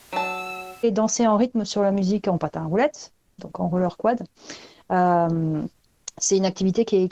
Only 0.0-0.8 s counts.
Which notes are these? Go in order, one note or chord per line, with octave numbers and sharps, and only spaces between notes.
F#3 A5 E6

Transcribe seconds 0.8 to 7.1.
et danser en rythme sur la musique en patin à roulette, donc en roller quad. Euh, c'est une activité qui